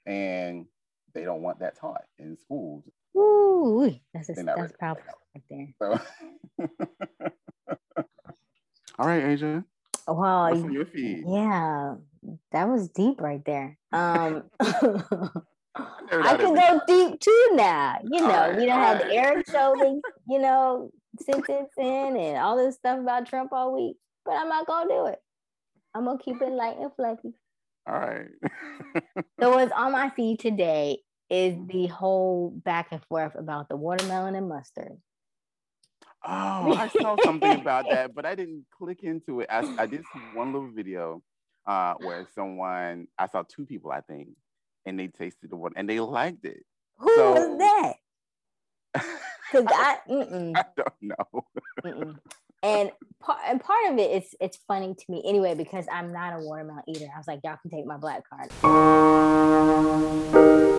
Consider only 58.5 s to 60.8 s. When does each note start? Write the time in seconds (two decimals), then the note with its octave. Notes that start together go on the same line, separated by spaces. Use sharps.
58.64 D#3 C#6
60.33 D#4 G4 A#4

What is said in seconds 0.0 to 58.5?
And they don't want that taught in schools. Ooh, that's a, that's powerful right there. So. All right, Asia. Wow. your feed? Yeah, that was deep right there. Um, I can go deep too now. You know, right, you don't have right. Derek Chauvin, you know, sentence in and all this stuff about Trump all week, but I'm not gonna do it. I'm gonna keep it light and fluffy. All right. so what's on my feed today is the whole back and forth about the watermelon and mustard. Oh, I saw something about that, but I didn't click into it. I, I did see one little video uh, where someone, I saw two people, I think, and they tasted the one and they liked it. Who so, was that? Because I, I don't know. and part and part of it is it's funny to me anyway because I'm not a watermelon eater. I was like, y'all can take my black card.